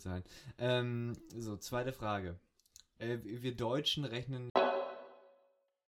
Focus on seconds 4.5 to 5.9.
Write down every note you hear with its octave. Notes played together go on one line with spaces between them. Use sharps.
B4 C#5 E5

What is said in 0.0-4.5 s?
sein. Ähm, so, zweite Frage. Äh, wir Deutschen rechnen